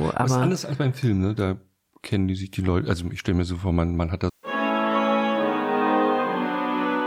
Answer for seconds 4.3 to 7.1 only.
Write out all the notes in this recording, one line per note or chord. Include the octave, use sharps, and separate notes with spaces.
E3 A3 C#4 C#5
C#5
D#3 G#3 B3
C5
F#3 B3 D4
B4